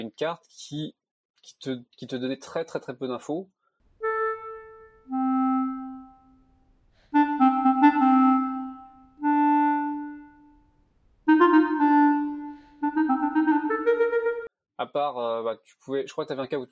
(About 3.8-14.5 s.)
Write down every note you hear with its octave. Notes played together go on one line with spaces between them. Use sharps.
A4
C4
D4
C4
C4
D4
C4
D4
D#4
F4
D#4
D4
D4
D#4
C4
D4
D#4
D#4
D4
A4
A#4
A#4
A#4
A#4